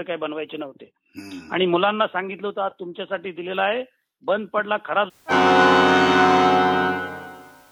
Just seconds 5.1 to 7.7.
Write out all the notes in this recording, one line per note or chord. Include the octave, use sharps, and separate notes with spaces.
F#2 D3 F3 C4 D#4 F#5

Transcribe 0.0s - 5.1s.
काय बनवायचे नव्हते. आणि मुलांना सांगितलं होतं आज तुमच्यासाठी दिलेला आहे बंद पडला खराब